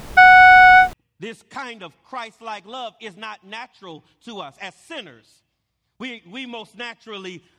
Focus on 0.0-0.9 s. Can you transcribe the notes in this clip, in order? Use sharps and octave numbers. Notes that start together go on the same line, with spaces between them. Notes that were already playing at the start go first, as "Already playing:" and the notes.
F#5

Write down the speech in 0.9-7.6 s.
this kind of Christ like love is not natural to us as sinners. We, we most naturally